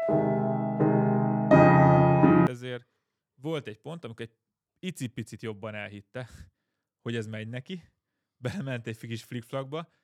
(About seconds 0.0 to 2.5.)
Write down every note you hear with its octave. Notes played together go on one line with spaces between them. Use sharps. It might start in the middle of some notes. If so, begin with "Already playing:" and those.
Already playing: E5
C3 D#3 G#3
C3 D#3 G#3
F2 C#3 F3 D#5
C#3 F3